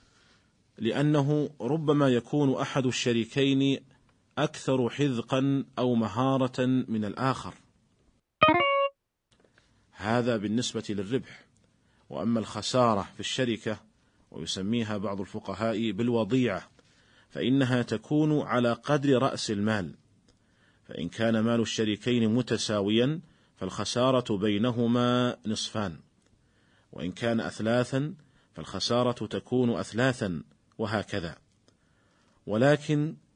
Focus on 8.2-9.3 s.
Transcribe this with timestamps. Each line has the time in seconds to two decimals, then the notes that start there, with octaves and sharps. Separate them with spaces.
8.43 D#5
8.48 D#4
8.54 F4
8.60 C#5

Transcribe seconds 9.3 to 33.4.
هذا بالنسبة للربح، وأما الخسارة في الشركة ويسميها بعض الفقهاء بالوضيعة، فإنها تكون على قدر رأس المال، فإن كان مال الشريكين متساويا فالخسارة بينهما نصفان، وإن كان أثلاثا فالخسارة تكون أثلاثا وهكذا. ولكن